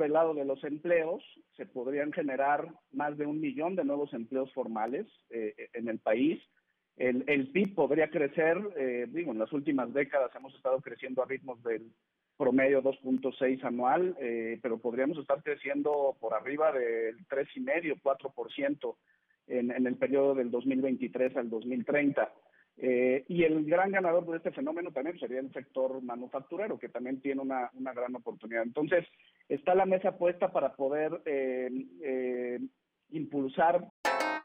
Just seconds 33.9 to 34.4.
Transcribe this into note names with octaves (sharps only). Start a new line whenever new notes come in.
C#3 F#3 A3 C4 A4
D#4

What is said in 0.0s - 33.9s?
el lado de los empleos, se podrían generar más de un millón de nuevos empleos formales eh, en el país, el, el PIB podría crecer, eh, digo, en las últimas décadas hemos estado creciendo a ritmos del promedio 2.6 anual, eh, pero podríamos estar creciendo por arriba del 3,5, 4% en, en el periodo del 2023 al 2030. Eh, y el gran ganador de este fenómeno también sería el sector manufacturero, que también tiene una, una gran oportunidad. Entonces, está la mesa puesta para poder eh, eh, impulsar